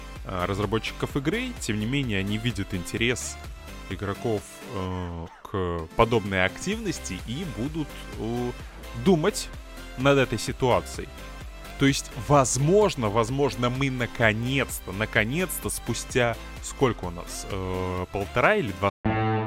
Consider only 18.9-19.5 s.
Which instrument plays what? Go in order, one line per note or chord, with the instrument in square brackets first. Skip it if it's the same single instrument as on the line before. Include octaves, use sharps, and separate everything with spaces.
[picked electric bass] A2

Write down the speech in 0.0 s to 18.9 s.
а, разработчиков игры, тем не менее они видят интерес игроков э, к подобной активности и будут э, думать над этой ситуацией. То есть, возможно, возможно, мы наконец-то, наконец-то, спустя сколько у нас, э, полтора или два